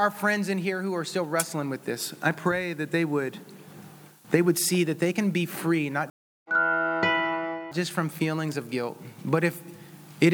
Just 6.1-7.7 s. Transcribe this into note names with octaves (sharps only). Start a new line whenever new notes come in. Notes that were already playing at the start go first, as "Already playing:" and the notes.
E3 F6 F#6
B4